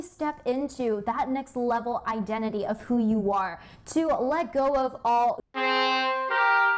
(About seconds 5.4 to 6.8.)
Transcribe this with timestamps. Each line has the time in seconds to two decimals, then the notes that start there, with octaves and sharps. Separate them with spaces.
5.56 C4 G#4
5.88 C5
6.30 G4 A#4